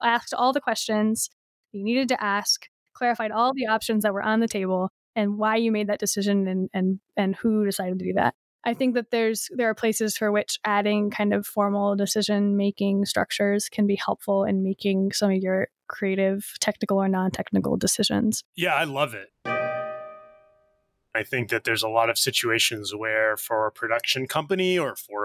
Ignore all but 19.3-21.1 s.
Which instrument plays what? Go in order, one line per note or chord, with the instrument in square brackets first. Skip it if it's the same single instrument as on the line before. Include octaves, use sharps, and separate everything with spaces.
[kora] G4 D5 D#5